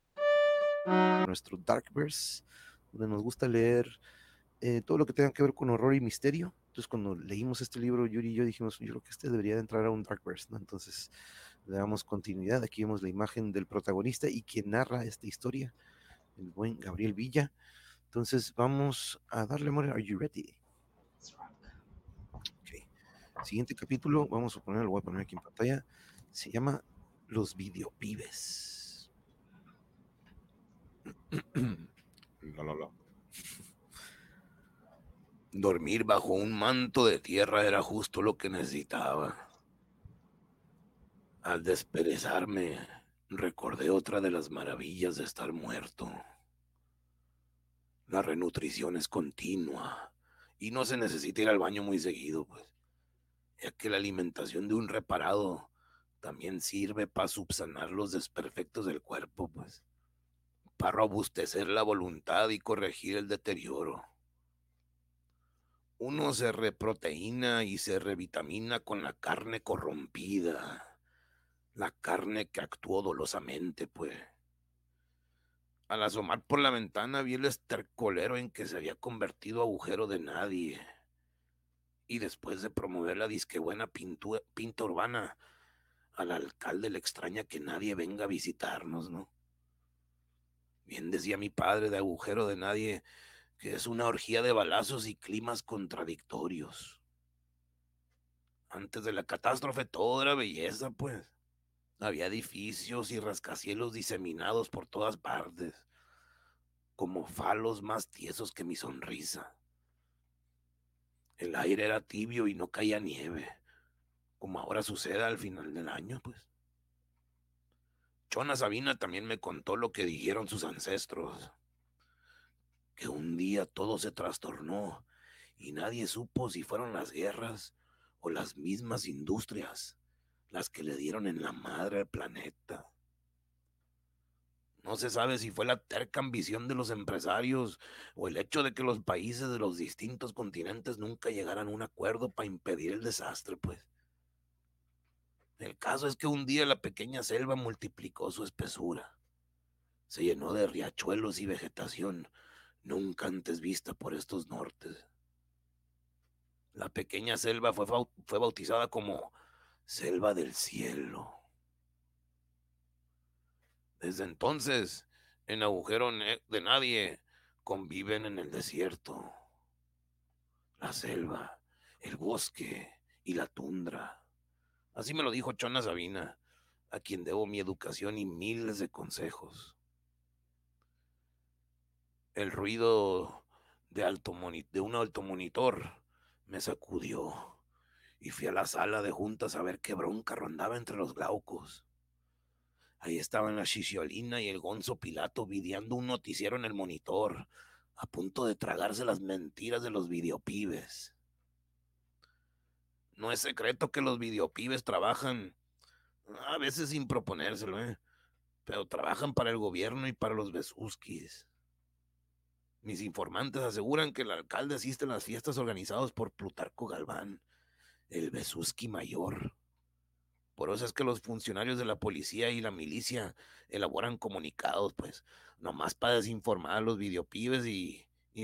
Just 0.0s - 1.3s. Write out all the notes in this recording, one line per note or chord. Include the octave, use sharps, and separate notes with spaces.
D5
F#3 D#4